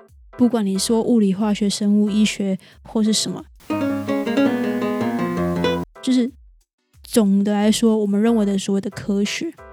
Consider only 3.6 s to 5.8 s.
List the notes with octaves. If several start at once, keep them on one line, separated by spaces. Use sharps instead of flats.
G#2 D#4
C#4
G#2
G#3 C#4
G#3 A#3
C#4
A#2 B3
G#3
G#3
A#2
F3
F2
F2
B4